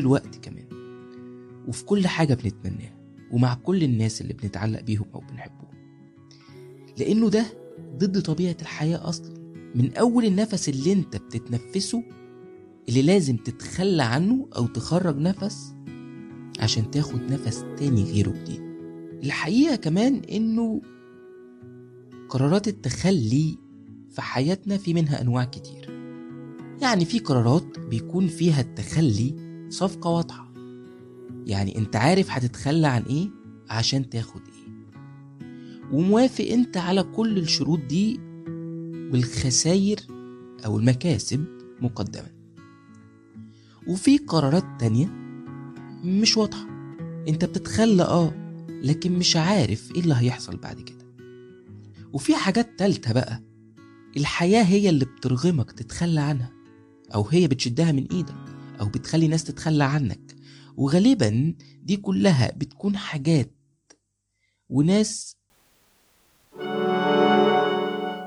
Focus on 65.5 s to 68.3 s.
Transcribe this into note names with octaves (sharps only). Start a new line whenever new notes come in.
D3 F#3 G#3 F#5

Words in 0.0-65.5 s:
الوقت كمان وفي كل حاجة بنتمناها ومع كل الناس اللي بنتعلق بيهم أو بنحبهم لأنه ده ضد طبيعة الحياة أصلا. من أول النفس اللي أنت بتتنفسه اللي لازم تتخلى عنه أو تخرج نفس عشان تاخد نفس تاني غيره جديد. الحقيقة كمان إنه قرارات التخلي في حياتنا في منها أنواع كتير. يعني في قرارات بيكون فيها التخلي صفقة واضحة. يعني أنت عارف هتتخلى عن إيه عشان تاخد إيه. وموافق أنت على كل الشروط دي والخساير أو المكاسب مقدما وفي قرارات تانية مش واضحة. أنت بتتخلى آه لكن مش عارف إيه اللي هيحصل بعد كده. وفي حاجات تالتة بقى الحياة هي اللي بترغمك تتخلى عنها أو هي بتشدها من إيدك أو بتخلي ناس تتخلى عنك. وغالبا دي كلها بتكون حاجات وناس